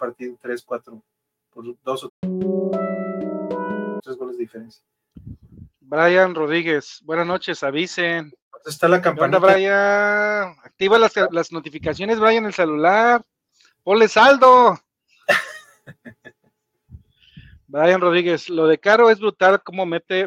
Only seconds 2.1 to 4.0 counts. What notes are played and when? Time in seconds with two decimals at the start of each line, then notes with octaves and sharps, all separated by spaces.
2.23 F#3
2.41 G3
2.73 E5
3.21 D#4
3.51 B4
3.70 G#3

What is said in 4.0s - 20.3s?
tres goles de diferencia. Brian Rodríguez, buenas noches, avisen. Está la campanita. Brian? Activa las, las notificaciones, Brian, el celular. Ponle saldo. Brian Rodríguez, lo de Caro es brutal cómo mete